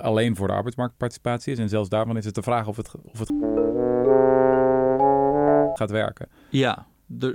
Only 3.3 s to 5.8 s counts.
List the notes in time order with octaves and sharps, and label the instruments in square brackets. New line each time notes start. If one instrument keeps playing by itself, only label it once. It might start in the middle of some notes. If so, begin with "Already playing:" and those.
Already playing: [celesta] D4
[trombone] A2
[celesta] A#4
[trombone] B2
[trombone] C3 [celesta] G#4
[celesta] C5
[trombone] C#3 [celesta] G#5
[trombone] D3
[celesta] E5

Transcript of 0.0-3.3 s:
alleen voor de arbeidsmarktparticipatie is. En zelfs daarvan is het de vraag of het, of het